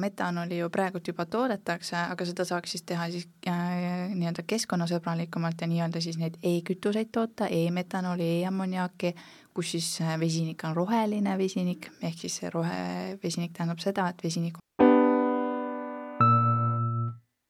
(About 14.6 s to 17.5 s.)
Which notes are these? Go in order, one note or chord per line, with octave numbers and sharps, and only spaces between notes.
B3 D4 G4
A#2 E6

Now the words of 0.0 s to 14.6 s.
metanooli ju praegult juba toodetakse, aga seda saaks siis teha siis äh, nii-öelda keskkonnasõbralikumalt ja nii-öelda siis neid e-kütuseid toota e, e-metanooli e, e-ammoniaaki, kus siis äh, vesinik on roheline vesinik, ehk siis see rohevesinik tähendab seda, et vesinik